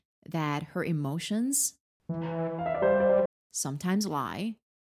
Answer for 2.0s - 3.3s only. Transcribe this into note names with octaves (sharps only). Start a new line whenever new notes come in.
E3
F5
E5
D5
G3 C5
D5
C5